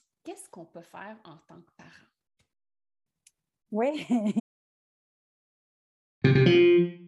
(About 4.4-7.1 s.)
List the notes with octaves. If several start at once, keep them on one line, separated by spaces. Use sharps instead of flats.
C3
C3
F3